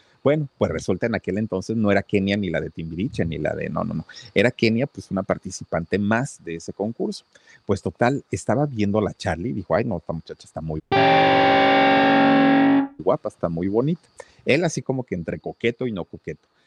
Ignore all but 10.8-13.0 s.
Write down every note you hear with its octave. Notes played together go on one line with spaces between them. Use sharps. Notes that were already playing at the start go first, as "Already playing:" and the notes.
C#4 G4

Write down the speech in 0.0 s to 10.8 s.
Bueno, pues resulta en aquel entonces no era Kenia ni la de Timbiriche, ni la de, no, no, no, era Kenia pues una participante más de ese concurso. Pues total, estaba viendo a la Charlie y dijo, ay no, esta muchacha está muy